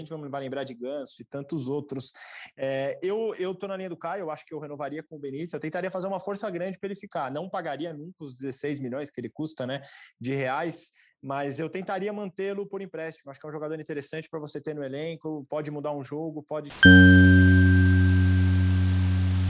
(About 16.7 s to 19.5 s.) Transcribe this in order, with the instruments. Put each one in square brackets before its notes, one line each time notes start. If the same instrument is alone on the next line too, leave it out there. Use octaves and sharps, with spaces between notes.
[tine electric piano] F#2 G6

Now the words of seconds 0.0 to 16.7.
gente vai lembrar de Ganso e tantos outros. É, eu eu na linha do Caio, eu acho que eu renovaria com o Benítez. Eu tentaria fazer uma força grande para ele ficar. Não pagaria nunca os 16 milhões que ele custa, né, de reais mas eu tentaria mantê-lo por empréstimo. Acho que é um jogador interessante para você ter no elenco, pode mudar um jogo, pode